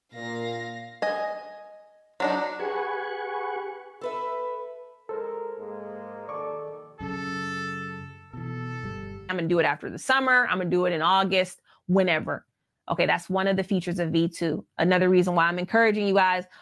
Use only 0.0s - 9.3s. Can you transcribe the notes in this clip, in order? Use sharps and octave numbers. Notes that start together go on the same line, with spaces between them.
A#2 F5 A#6
D#5 G#5
F#3 D4 D#4
G4 G#4 B4 F#5 G#5 C#6
A4 B4 E5
G#3 A4 A#4 C5
G#2 G#3 A#3
D#2 D#3 A4 D5 C#6 D6
F#2 C#3 A4
B2 E3 A4
G1 G3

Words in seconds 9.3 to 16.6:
I'm going to do it after the summer. I'm going to do it in August, whenever. Okay. That's one of the features of V2. Another reason why I'm encouraging you guys